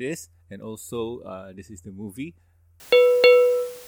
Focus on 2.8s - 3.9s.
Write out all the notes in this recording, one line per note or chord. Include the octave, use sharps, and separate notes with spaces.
B4
B4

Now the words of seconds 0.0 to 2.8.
this, and also uh, this is the movie,